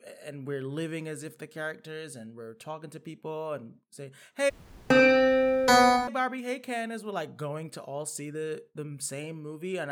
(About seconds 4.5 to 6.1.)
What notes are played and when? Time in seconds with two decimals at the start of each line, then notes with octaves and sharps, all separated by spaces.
4.90 C4
5.68 B3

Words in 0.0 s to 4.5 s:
and we're living as if the characters and we're talking to people and say hey